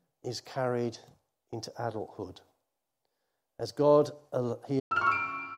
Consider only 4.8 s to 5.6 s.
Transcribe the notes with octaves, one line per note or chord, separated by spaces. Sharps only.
E6
F6
C#6
E6
D7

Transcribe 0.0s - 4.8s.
is carried into adulthood. As God, He